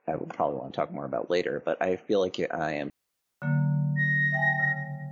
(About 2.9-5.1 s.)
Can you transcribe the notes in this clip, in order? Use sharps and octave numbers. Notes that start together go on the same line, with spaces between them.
D3 F#3 A#3
A#6
E5 G5 G#5
C#3